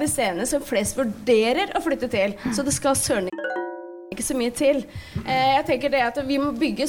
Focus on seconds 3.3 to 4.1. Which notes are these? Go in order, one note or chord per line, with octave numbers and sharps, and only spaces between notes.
E4
D5
C5
F#5
F4